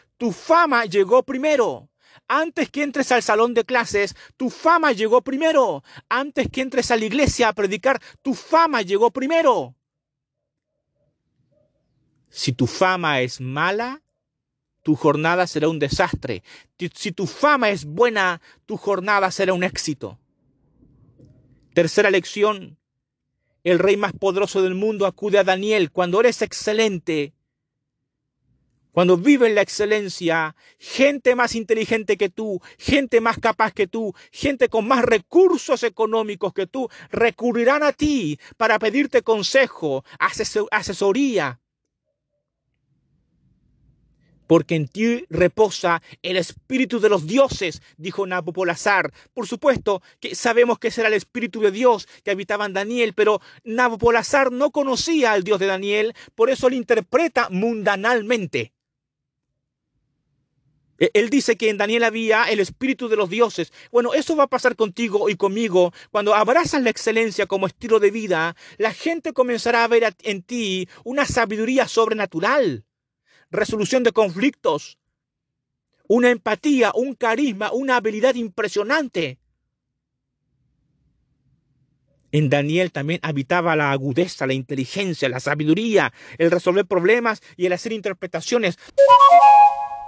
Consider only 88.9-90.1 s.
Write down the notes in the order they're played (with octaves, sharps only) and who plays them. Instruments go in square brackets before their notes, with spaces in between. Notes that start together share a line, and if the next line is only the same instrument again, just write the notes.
[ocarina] C#5
B5
C#6
F5
G#5